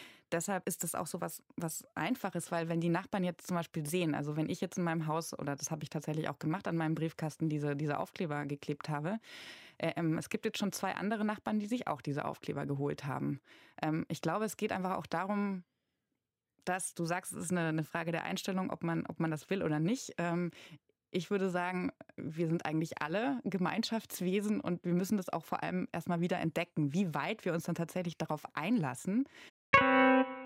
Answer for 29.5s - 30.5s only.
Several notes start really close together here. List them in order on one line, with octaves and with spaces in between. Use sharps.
C#5 B4 C4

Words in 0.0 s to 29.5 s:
Deshalb ist das auch so was, was Einfaches, weil wenn die Nachbarn jetzt zum Beispiel sehen, also wenn ich jetzt in meinem Haus, oder das habe ich tatsächlich auch gemacht, an meinem Briefkasten diese, diese Aufkleber geklebt habe, äh, ähm, es gibt jetzt schon zwei andere Nachbarn, die sich auch diese Aufkleber geholt haben. Ähm, ich glaube, es geht einfach auch darum, dass du sagst, es ist eine, eine, Frage der Einstellung, ob man, ob man das will oder nicht. Ähm, ich würde sagen, wir sind eigentlich alle Gemeinschaftswesen und wir müssen das auch vor allem erstmal wieder entdecken. Wie weit wir uns dann tatsächlich darauf einlassen,